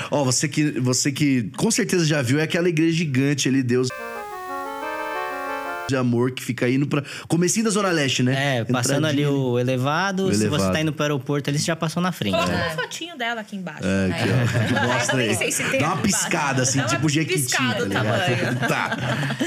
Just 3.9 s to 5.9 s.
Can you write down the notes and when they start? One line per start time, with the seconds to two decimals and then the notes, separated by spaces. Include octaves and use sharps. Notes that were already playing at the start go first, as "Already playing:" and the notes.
Already playing: C5 D5
3.98 A#3
4.15 G#4
4.32 F#4
4.49 C#4
4.65 A4
4.81 D#4 C5 D5
4.99 A4
5.15 F#4
5.31 C#4
5.48 A4
5.65 F4